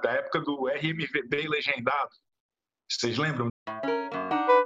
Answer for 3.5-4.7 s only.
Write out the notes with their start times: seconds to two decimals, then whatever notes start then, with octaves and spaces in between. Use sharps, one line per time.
3.67 A2
3.83 C#4 A#4
4.12 F#2 A#3
4.31 D4 D#4 F#5
4.49 B4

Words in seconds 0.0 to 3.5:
da época do RMVB legendado. Vocês lembram